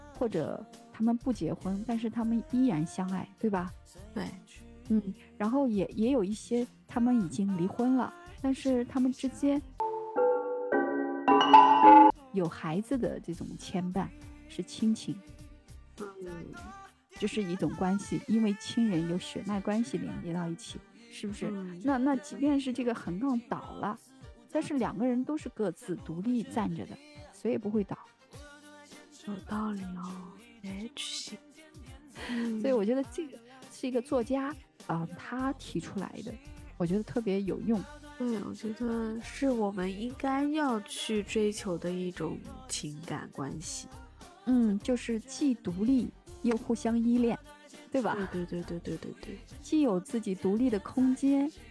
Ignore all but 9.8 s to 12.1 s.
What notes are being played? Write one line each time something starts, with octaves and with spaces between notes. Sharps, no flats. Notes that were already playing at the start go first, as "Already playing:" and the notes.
Already playing: F4 A4 C#5 A5
D4 G4 B4
C#4 F4 G#4 C#5
C#4 E4 G#4 B5
C6
A5 B5
D#4 G#4 C5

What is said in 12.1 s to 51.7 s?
有孩子的这种牵绊，是亲情。嗯，这是一种关系，因为亲人有血脉关系连接到一起，是不是？嗯那那即便是这个横杠倒了，但是两个人都是各自独立站着的，谁也不会倒。有道理哦，H 所以我觉得这个是一个作家啊、他提出来的，我觉得特别有用。对，我觉得是我们应该要去追求的一种情感关系。嗯，就是既独立又互相依恋，对吧？对对对对对对对，既有自己独立的空间